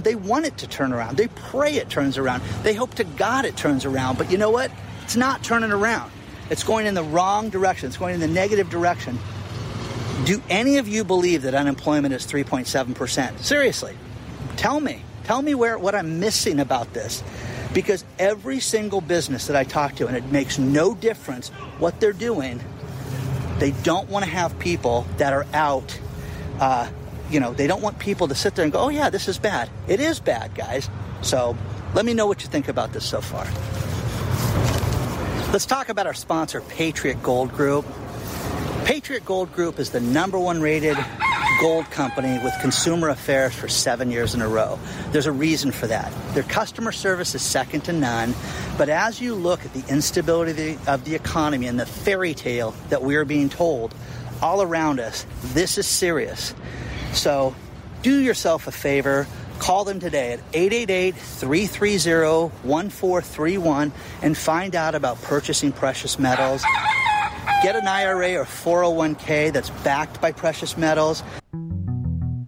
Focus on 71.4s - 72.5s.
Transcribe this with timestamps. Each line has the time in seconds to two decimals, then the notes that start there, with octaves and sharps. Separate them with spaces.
71.53 E3
71.70 F#2
71.88 B2
72.04 E2
72.22 B2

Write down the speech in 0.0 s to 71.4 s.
They want it to turn around. They pray it turns around. They hope to God it turns around. But you know what? It's not turning around. It's going in the wrong direction. It's going in the negative direction. Do any of you believe that unemployment is 3.7%? Seriously, tell me. Tell me where what I'm missing about this. Because every single business that I talk to, and it makes no difference what they're doing, they don't want to have people that are out. Uh, you know, they don't want people to sit there and go, oh, yeah, this is bad. It is bad, guys. So let me know what you think about this so far. Let's talk about our sponsor, Patriot Gold Group. Patriot Gold Group is the number one rated gold company with consumer affairs for seven years in a row. There's a reason for that. Their customer service is second to none. But as you look at the instability of the, of the economy and the fairy tale that we are being told all around us, this is serious. So do yourself a favor Call them today at 888 330 1431 and find out about purchasing precious metals. Get an IRA or 401k that's backed by precious metals.